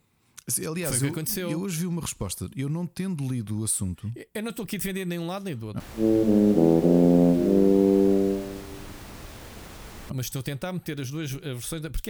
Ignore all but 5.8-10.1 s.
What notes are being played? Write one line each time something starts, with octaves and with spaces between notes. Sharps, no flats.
A2
G#2
E2
F2
G2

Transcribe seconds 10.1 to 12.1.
não. mas estou a tentar meter as duas versões. Porque